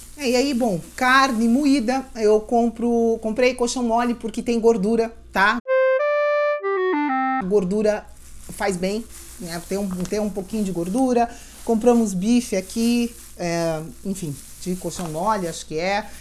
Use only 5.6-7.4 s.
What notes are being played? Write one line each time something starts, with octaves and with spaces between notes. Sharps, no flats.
C5
D5
G4
F#4
D4
C4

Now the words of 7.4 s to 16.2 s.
Gordura faz bem, né? Tem um, tem um pouquinho de gordura. Compramos bife aqui, é, enfim, de colchão mole, acho que é.